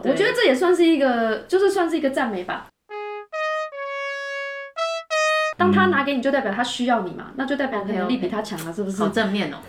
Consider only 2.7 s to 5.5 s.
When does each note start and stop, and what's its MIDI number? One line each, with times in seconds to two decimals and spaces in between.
2.90 3.19 68
3.33 3.64 75
3.73 4.66 73
4.75 4.98 76
5.10 5.49 75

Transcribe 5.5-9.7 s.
当他拿给你，就代表他需要你嘛，那就代表你能力比他强了，是不是？好正面哦！